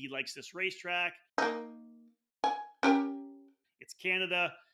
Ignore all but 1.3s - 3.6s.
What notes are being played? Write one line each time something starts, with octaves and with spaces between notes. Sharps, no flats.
A#3 D#4
G#5
C#4 G4 A#4